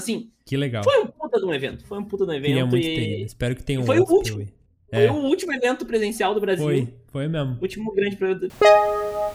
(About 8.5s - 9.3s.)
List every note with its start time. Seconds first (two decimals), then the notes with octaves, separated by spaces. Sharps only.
8.61 G#4 D#5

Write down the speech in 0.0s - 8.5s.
assim, Que legal. foi um puta de um evento. Foi um puta de um Queria evento. muito e ter. Espero que tenha um foi o último. Foi É. o último evento presencial do Brasil. Foi, foi mesmo. O último grande